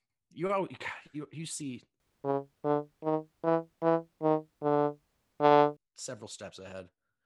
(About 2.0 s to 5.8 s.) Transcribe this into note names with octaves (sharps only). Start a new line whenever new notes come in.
C#3
D3
D#3
E3
E3
D#3
D3
D3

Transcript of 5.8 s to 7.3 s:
several steps ahead.